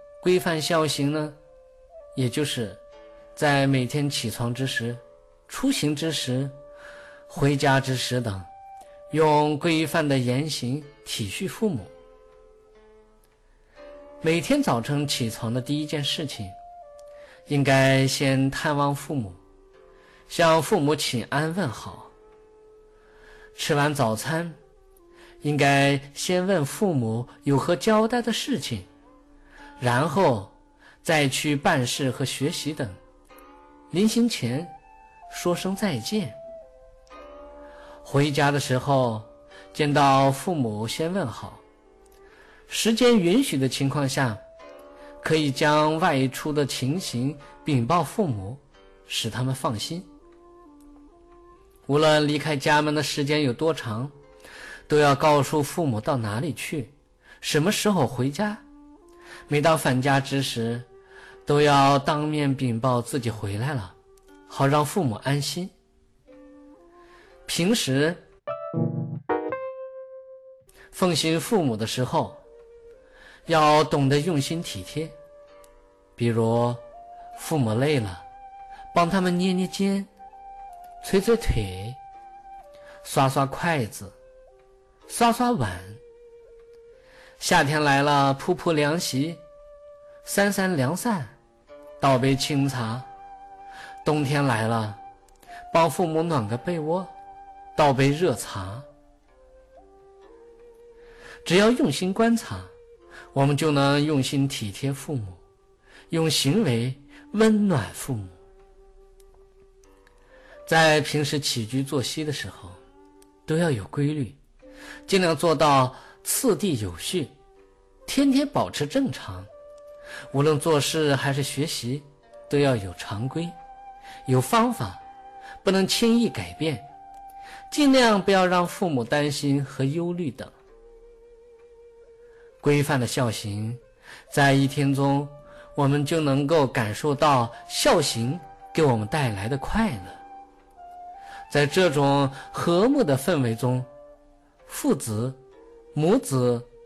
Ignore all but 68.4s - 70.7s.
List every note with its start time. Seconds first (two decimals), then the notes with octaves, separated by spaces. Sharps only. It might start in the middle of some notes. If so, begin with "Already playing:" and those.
68.47 D5 E5 E6
68.74 A#2 C#3 E3
69.29 D#4 F#4 G#4 A#4 B4 D#5
69.52 C5